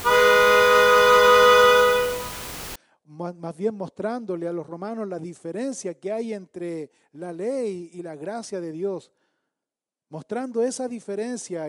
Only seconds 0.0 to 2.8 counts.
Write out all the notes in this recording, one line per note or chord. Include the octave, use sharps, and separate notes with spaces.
G#3 B4 D#6